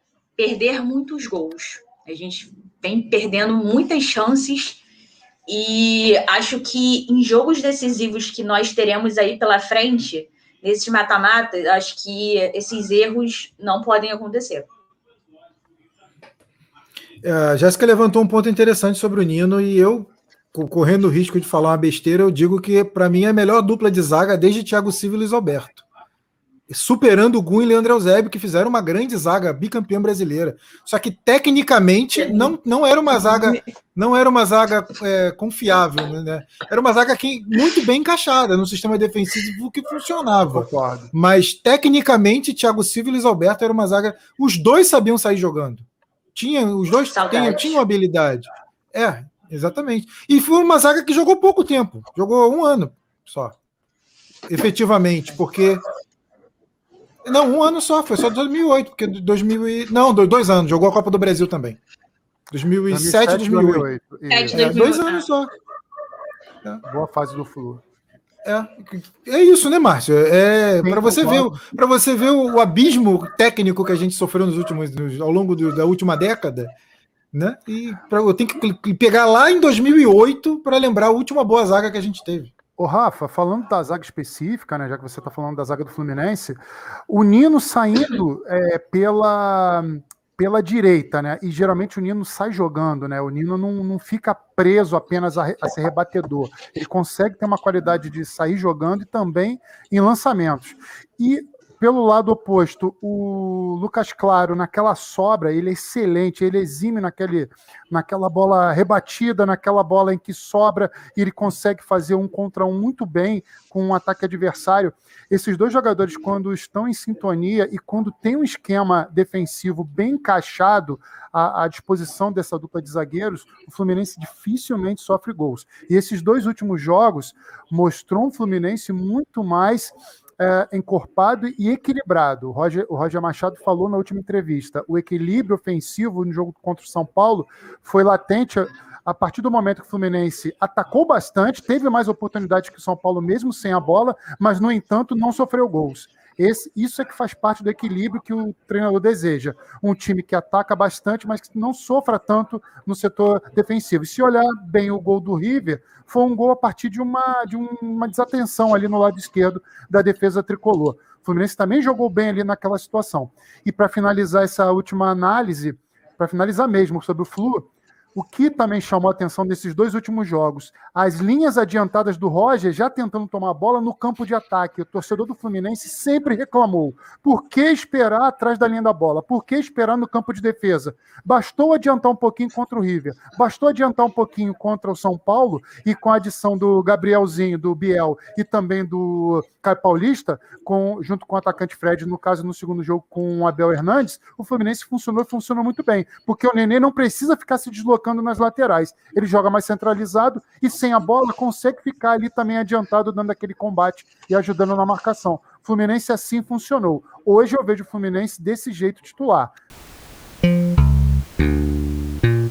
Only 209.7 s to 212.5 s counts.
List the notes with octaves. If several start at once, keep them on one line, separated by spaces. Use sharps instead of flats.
F3
C#2
D2
A#2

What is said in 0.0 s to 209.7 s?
perder muitos gols. A gente vem perdendo muitas chances e acho que em jogos decisivos que nós teremos aí pela frente, nesses mata-mata, acho que esses erros não podem acontecer. É, Jéssica levantou um ponto interessante sobre o Nino e eu, correndo o risco de falar uma besteira, eu digo que para mim é a melhor dupla de zaga desde Thiago Silva e Luiz Alberto superando o Gun e Leandro Eusébio, que fizeram uma grande zaga, bicampeã brasileira. Só que tecnicamente não, não era uma zaga, não era uma zaga é, confiável, né? Era uma zaga que, muito bem encaixada no sistema defensivo que funcionava. Mas tecnicamente, Thiago Silva e Luiz Alberto era uma zaga. Os dois sabiam sair jogando. Tinha, os dois tinham, tinham habilidade. É, exatamente. E foi uma zaga que jogou pouco tempo, jogou um ano só. Efetivamente, porque não, um ano só, foi só 2008, porque 2000 e... Não, dois anos, jogou a Copa do Brasil também. 2007, 2008. 2008. É, dois anos só. É. Boa fase do Flu. É, é isso, né, Márcio? É para você ver, para você ver o, abismo técnico que a gente sofreu nos últimos, nos, ao longo do, da última década, né? E pra, eu tenho que pegar lá em 2008 para lembrar a última boa zaga que a gente teve. Ô, Rafa, falando da zaga específica, né, já que você está falando da zaga do Fluminense, o Nino saindo é, pela pela direita, né? E geralmente o Nino sai jogando, né? O Nino não, não fica preso apenas a, a ser rebatedor. Ele consegue ter uma qualidade de sair jogando e também em lançamentos. E pelo lado oposto, o Lucas Claro, naquela sobra, ele é excelente, ele exime naquele, naquela bola rebatida, naquela bola em que sobra, e ele consegue fazer um contra um muito bem com um ataque adversário. Esses dois jogadores, quando estão em sintonia e quando tem um esquema defensivo bem encaixado à, à disposição dessa dupla de zagueiros, o Fluminense dificilmente sofre gols. E esses dois últimos jogos mostrou um Fluminense muito mais é, encorpado e equilibrado. O Roger, o Roger Machado falou na última entrevista: o equilíbrio ofensivo no jogo contra o São Paulo foi latente a partir do momento que o Fluminense atacou bastante, teve mais oportunidades que o São Paulo, mesmo sem a bola, mas, no entanto, não sofreu gols. Esse, isso é que faz parte do equilíbrio que o treinador deseja. Um time que ataca bastante, mas que não sofra tanto no setor defensivo. E se olhar bem o gol do River, foi um gol a partir de uma, de uma desatenção ali no lado esquerdo da defesa tricolor. O Fluminense também jogou bem ali naquela situação. E para finalizar essa última análise, para finalizar mesmo sobre o Flu, o que também chamou a atenção desses dois últimos jogos, as linhas adiantadas do Roger já tentando tomar a bola no campo de ataque. O torcedor do Fluminense sempre reclamou. Por que esperar atrás da linha da bola? Por que esperar no campo de defesa? Bastou adiantar um pouquinho contra o River, bastou adiantar um pouquinho contra o São Paulo e com a adição do Gabrielzinho, do Biel e também do Caio Paulista, com, junto com o atacante Fred, no caso no segundo jogo com o Abel Hernandes, o Fluminense funcionou e funcionou muito bem, porque o Nenê não precisa ficar se deslocando nas laterais. Ele joga mais centralizado e sem a bola consegue ficar ali também adiantado, dando aquele combate e ajudando na marcação. Fluminense assim funcionou. Hoje eu vejo o Fluminense desse jeito titular.